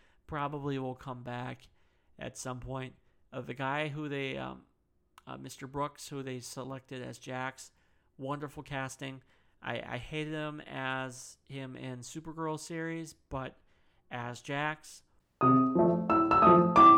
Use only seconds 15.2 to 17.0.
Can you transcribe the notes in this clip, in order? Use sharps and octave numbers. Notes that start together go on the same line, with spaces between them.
C3 D#6
F3 A3
A2 E6
E6
F3 A3 D#6
A2 D6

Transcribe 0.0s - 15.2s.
probably will come back at some point. Uh, the guy who they, um, uh, Mr. Brooks, who they selected as Jax, wonderful casting. I, I hated him as him in Supergirl series, but as Jax,